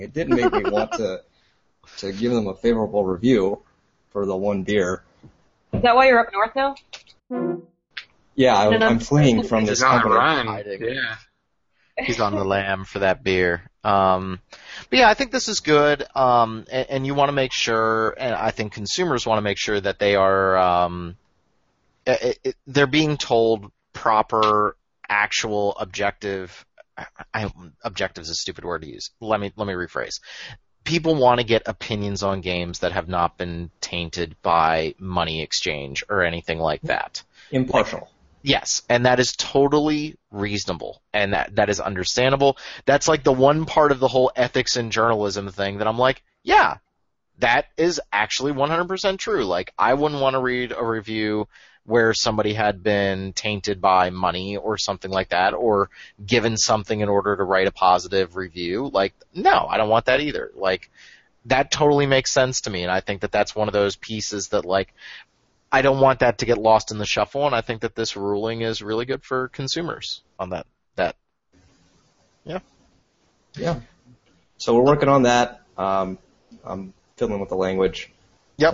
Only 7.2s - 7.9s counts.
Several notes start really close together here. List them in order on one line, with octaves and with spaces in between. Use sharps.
B3 F4 F#3 E3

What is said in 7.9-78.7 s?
Yeah, I, I'm fleeing from this He's on the company. run. Hiding. Yeah. He's on the lam for that beer. Um, but yeah, I think this is good. Um, and, and you want to make sure, and I think consumers want to make sure that they are, um, it, it, they're being told proper, actual, objective. I, objective is a stupid word to use. Let me let me rephrase. People want to get opinions on games that have not been tainted by money exchange or anything like that. Impartial. Yes, and that is totally reasonable, and that that is understandable. That's like the one part of the whole ethics and journalism thing that I'm like, yeah, that is actually 100% true. Like, I wouldn't want to read a review where somebody had been tainted by money or something like that, or given something in order to write a positive review. Like, no, I don't want that either. Like, that totally makes sense to me, and I think that that's one of those pieces that like I don't want that to get lost in the shuffle, and I think that this ruling is really good for consumers on that. That. Yeah. Yeah. So we're working on that. Um, I'm fiddling with the language. Yep.